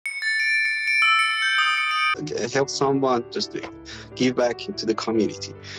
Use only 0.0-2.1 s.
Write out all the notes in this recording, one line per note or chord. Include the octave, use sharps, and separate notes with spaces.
C#7
A6
D7
C#7
D7
E6
C#7
G6
D#6
C#7
D7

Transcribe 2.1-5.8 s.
help someone just do it. Give back to the community.